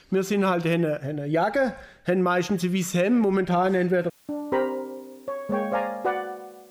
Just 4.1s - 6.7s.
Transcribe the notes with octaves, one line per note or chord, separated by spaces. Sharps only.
D4
C4 G4 A#4 C5 A#5 B5
C#5
G#3 A#3 C#5 G5
C5 D5 F5 G#5 A#5
F#4 B4 D5 F#5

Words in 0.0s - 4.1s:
Wir sind halt eine, eine Jacke, haben meistens ein weißes Hemd, momentan entweder